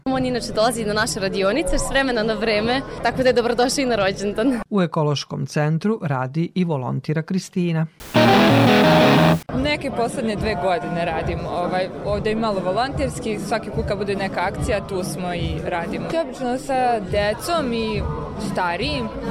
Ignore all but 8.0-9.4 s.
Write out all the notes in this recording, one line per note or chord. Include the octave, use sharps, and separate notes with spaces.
A#2 D#4
G4
G#3 B3
E4
A#2 C#4
G#3 B3
E2 D#4
C#3 G#3 B3
E2